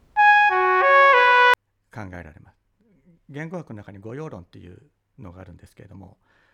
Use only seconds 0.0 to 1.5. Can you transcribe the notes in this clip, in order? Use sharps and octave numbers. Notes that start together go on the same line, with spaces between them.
G#5
F#4
C#5
B4